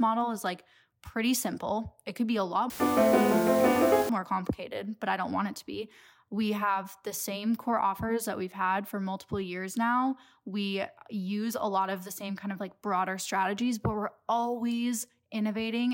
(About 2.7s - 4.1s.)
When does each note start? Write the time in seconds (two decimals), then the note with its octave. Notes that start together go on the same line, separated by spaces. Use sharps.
2.80 B3 D4
2.97 A3 C4
3.13 G#3 B3
3.31 F3 A3
3.47 A3 C4
3.60 C4
3.64 B3 D4
3.75 D4
3.81 C4 E4
3.92 G#4